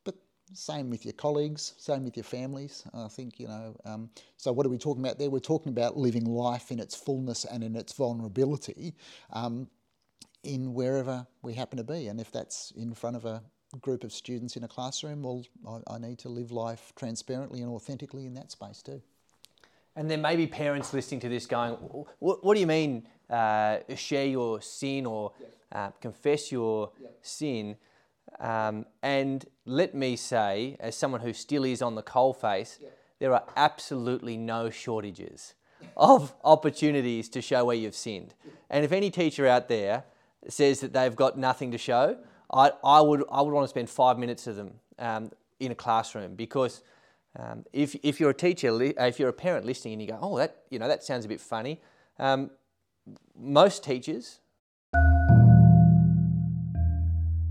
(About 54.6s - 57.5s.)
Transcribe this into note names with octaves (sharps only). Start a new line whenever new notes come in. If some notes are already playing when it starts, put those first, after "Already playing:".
D#2 F5 F#6
A#2 E3 G3 F5
E2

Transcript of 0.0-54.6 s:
same with your colleagues, same with your families. I think, you know, um, so what are we talking about there? We're talking about living life in its fullness and in its vulnerability um, in wherever we happen to be. And if that's in front of a group of students in a classroom, well, I, I need to live life transparently and authentically in that space too. And there may be parents listening to this going, What, what do you mean, uh, share your sin or uh, confess your sin? Um, and let me say, as someone who still is on the coalface, yeah. there are absolutely no shortages of opportunities to show where you've sinned. And if any teacher out there says that they've got nothing to show, I, I would I would want to spend five minutes of them um, in a classroom because um, if, if you're a teacher, if you're a parent listening and you go, oh, that you know that sounds a bit funny, um, most teachers